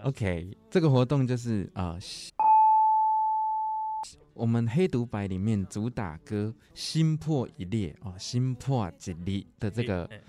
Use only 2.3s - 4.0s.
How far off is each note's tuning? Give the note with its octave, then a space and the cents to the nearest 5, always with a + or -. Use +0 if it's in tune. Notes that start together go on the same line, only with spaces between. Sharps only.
A5 -15